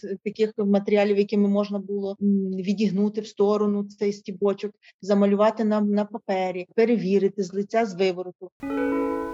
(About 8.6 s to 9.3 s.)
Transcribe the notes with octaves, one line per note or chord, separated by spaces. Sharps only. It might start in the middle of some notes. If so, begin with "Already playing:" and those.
C#4
A4
B4
A4
E4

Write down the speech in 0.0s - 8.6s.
таких матеріалів, якими можна було відігнути в сторону цей стібочок, замалювати нам на папері, перевірити з лиця з вивороту.